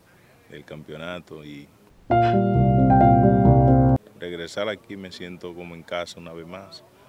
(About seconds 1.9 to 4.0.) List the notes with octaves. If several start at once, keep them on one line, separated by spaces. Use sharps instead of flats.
A#2 F5
G3
C2
C4
G5
A#2 F5
G3
C2
C4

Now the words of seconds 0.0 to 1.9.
del campeonato y